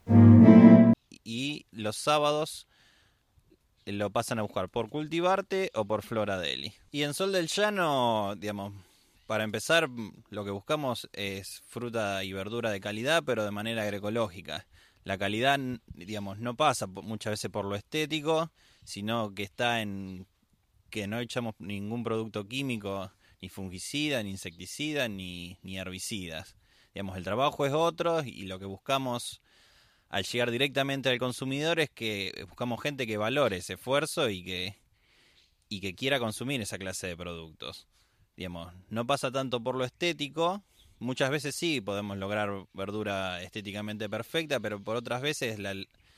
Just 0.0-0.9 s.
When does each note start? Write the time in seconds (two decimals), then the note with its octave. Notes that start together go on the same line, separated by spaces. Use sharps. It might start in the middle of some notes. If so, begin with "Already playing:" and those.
0.09 G#2 F3 A#3
0.41 A#2 F#3 A3 C4 E4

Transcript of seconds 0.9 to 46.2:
y los sábados lo pasan a buscar por Cultivarte o por Flora Deli. Y en Sol del Llano, digamos, para empezar, lo que buscamos es fruta y verdura de calidad, pero de manera agroecológica. La calidad, digamos, no pasa muchas veces por lo estético, sino que está en que no echamos ningún producto químico, ni fungicida, ni insecticida, ni, ni herbicidas. Digamos, el trabajo es otro y lo que buscamos al llegar directamente al consumidor es que buscamos gente que valore ese esfuerzo y que, y que quiera consumir esa clase de productos. Digamos, no pasa tanto por lo estético, muchas veces sí podemos lograr verdura estéticamente perfecta, pero por otras veces la,